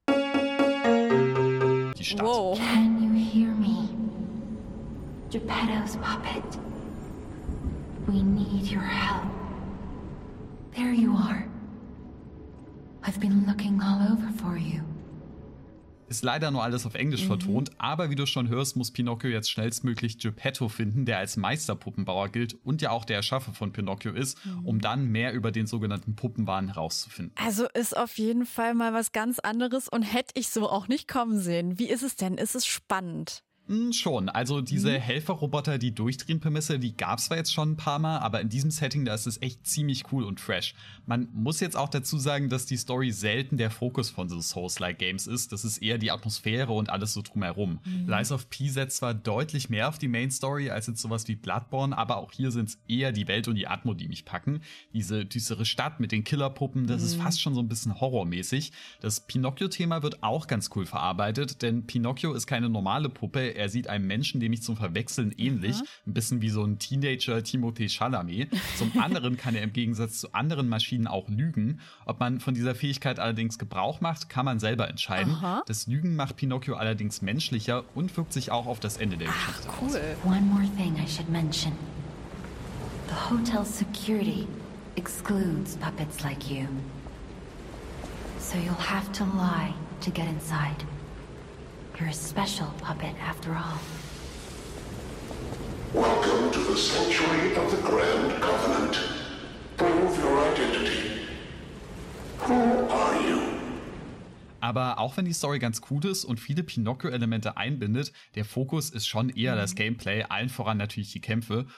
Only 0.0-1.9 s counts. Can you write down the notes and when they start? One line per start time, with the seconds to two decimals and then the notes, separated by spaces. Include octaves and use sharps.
0.08 C#4
0.34 C#4
0.59 C#4
0.84 A#3
1.10 C3
1.35 C3
1.61 C3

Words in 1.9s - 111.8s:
die Stadt. Wow. Can you hear me? Geppetto's puppet. We need your help. There you are. I've been looking all over for you. Ist leider nur alles auf Englisch vertont, aber wie du schon hörst, muss Pinocchio jetzt schnellstmöglich Geppetto finden, der als Meisterpuppenbauer gilt und ja auch der Erschaffer von Pinocchio ist, um dann mehr über den sogenannten Puppenwahn herauszufinden. Also ist auf jeden Fall mal was ganz anderes und hätte ich so auch nicht kommen sehen. Wie ist es denn? Ist es spannend? Hm, schon. Also diese Helferroboter, die Durchdrehenprämisse, die gab's zwar jetzt schon ein paar Mal, aber in diesem Setting, da ist es echt ziemlich cool und fresh. Man muss jetzt auch dazu sagen, dass die Story selten der Fokus von so Souls-like Games ist. Das ist eher die Atmosphäre und alles so drumherum. Lies of P setzt zwar deutlich mehr auf die Main Story als jetzt sowas wie Bloodborne, aber auch hier sind's eher die Welt und die Atmo, die mich packen. Diese düstere Stadt mit den Killerpuppen, das ist fast schon so ein bisschen horrormäßig. Das Pinocchio-Thema wird auch ganz cool verarbeitet, denn Pinocchio ist keine normale Puppe. Er sieht einem Menschen, dem ich zum Verwechseln ähnlich, ein bisschen wie so ein Teenager Timothée Chalamet. Zum anderen kann er im Gegensatz zu anderen Maschinen auch lügen. Ob man von dieser Fähigkeit allerdings Gebrauch macht, kann man selber entscheiden. Aha. Das Lügen macht Pinocchio allerdings menschlicher und wirkt sich auch auf das Ende der Geschichte aus. Cool. One more thing I should mention. The hotel's security excludes puppets like you. So you'll have to lie to get inside. You're a special puppet after all. Welcome to the sanctuary of the Grand Covenant. Prove your identity. Who are you? Aber auch wenn die Story ganz cool ist und viele Pinocchio-Elemente einbindet, der Fokus ist schon eher das Gameplay, allen voran natürlich die Kämpfe.